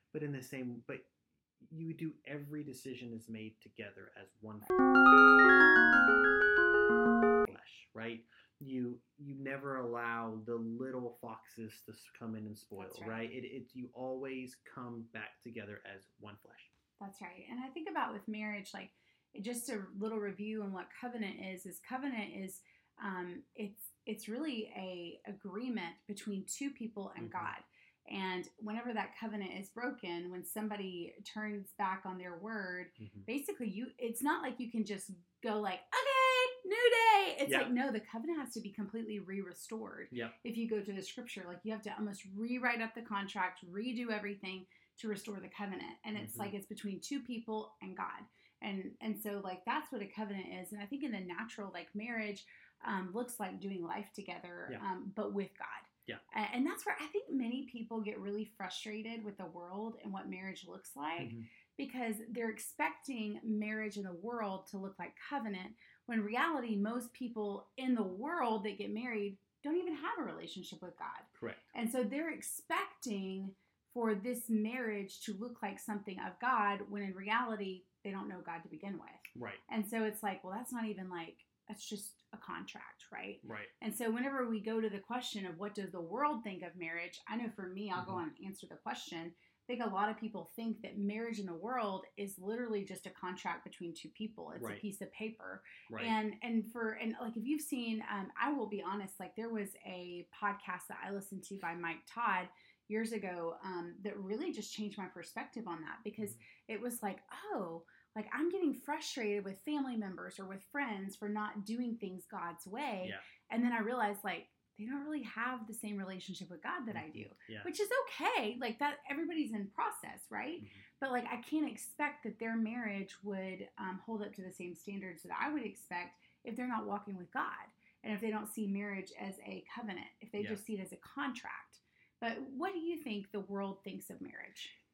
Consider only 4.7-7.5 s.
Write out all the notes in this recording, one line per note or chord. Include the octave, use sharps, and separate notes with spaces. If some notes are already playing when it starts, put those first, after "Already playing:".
Already playing: F#4
C4
C4 F6
D#6
G#4
F6
C4 F6
A#6
F#4 G#6
D#4 G#6
A#3 F#6
C4 F6
G#4 F#6
G#4 G#6
G#4 F#6
F4 F#6
G#4
A#3
A#3
G#4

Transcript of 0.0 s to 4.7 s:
But in the same, but you do every decision is made together as one Right.